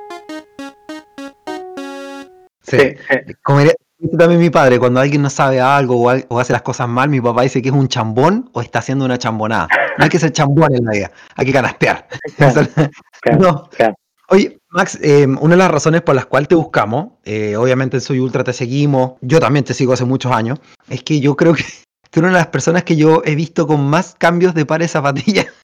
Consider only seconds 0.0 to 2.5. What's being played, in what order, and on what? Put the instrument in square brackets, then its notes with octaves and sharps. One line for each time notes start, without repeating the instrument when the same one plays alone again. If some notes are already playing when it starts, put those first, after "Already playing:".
Already playing: [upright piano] G#4
[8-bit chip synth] F4
D#4
C#4
D#4
C#4
[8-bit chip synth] D#4 [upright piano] F#4
[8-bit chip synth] C#4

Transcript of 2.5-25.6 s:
Sí. Como diría también mi padre, cuando alguien no sabe algo o, hace las cosas mal, mi papá dice que es un chambón o está haciendo una chambonada. No hay que ser chambón en la vida, hay que canastear. Oye, Max, eh, una de las razones por las cuales te buscamos, eh, obviamente Soy Ultra te seguimos, yo también te sigo hace muchos años, es que yo creo que tú eres una de las personas que yo he visto con más cambios de pares de zapatillas